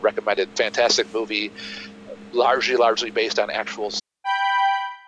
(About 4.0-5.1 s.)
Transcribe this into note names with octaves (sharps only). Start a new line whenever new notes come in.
G5 B5 G6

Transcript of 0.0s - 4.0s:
recommend it. Fantastic movie, largely largely based on actual